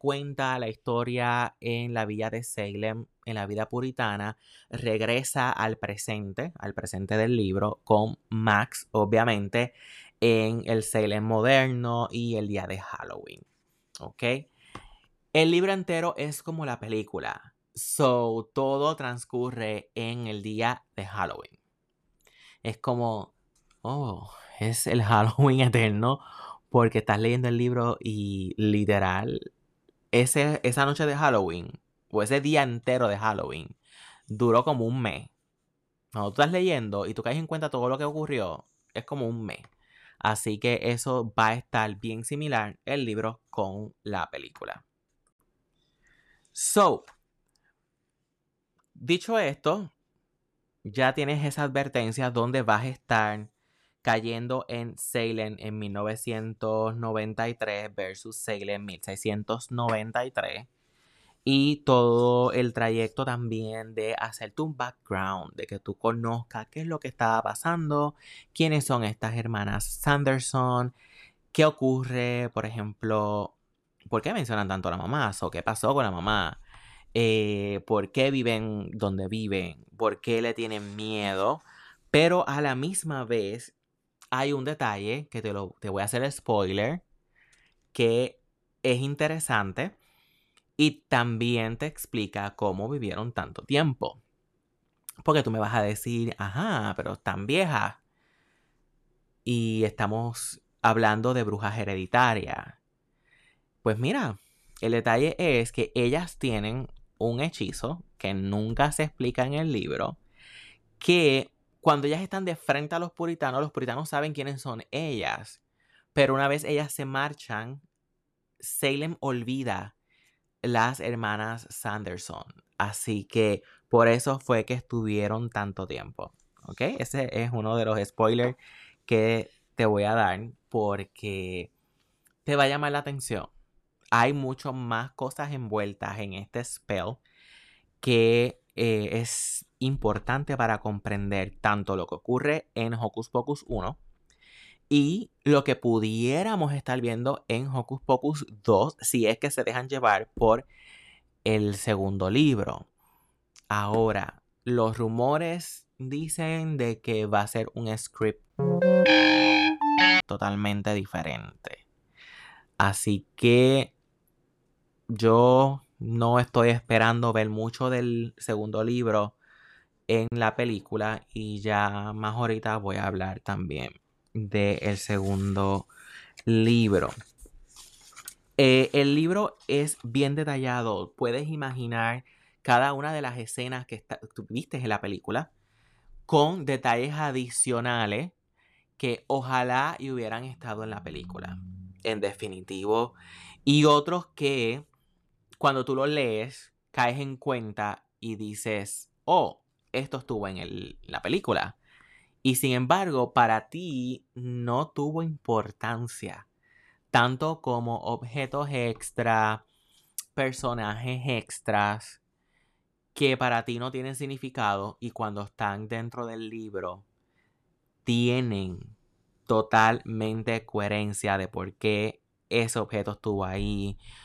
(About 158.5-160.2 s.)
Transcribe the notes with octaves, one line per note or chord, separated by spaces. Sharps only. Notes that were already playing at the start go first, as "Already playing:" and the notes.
C#3 F3
F#3 C5
D#4 G5 G#5
D4 A5
C#5 F#5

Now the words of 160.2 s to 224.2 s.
totalmente diferente. Así que yo no estoy esperando ver mucho del segundo libro en la película y ya más ahorita voy a hablar también del segundo libro. Eh, el libro es bien detallado. Puedes imaginar cada una de las escenas que viste en la película con detalles adicionales que ojalá y hubieran estado en la película. En definitivo. Y otros que cuando tú lo lees caes en cuenta y dices, oh, esto estuvo en la película. Y sin embargo, para ti no tuvo importancia, tanto como objetos extra, personajes extras, que para ti no tienen significado y cuando están dentro del libro tienen totalmente coherencia de por qué ese objeto estuvo ahí